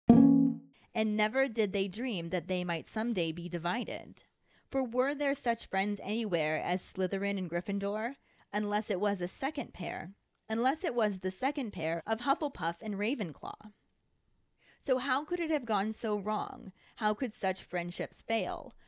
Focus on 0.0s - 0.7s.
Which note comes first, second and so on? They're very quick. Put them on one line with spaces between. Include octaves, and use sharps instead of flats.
A#3 E3 C#4